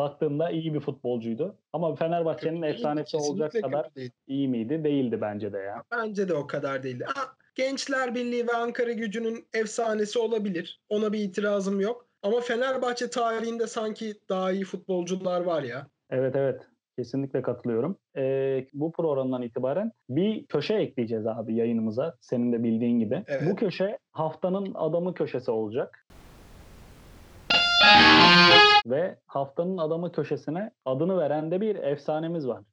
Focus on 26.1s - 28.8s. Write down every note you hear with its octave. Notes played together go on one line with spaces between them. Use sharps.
F5
D#5 G#5
D#2
F4 C5
G#4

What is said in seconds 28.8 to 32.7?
Ve haftanın adamı köşesine adını veren de bir efsanemiz var.